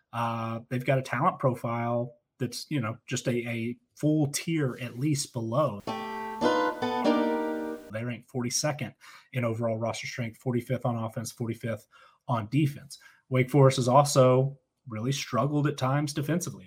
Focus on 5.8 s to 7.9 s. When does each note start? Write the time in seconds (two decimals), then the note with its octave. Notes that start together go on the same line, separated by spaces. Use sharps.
5.87 A3 G4
6.41 D4 D#4 F4 B4
6.82 B3 A4 A5
7.04 A#3 D4 D#4 G4 A#4 D5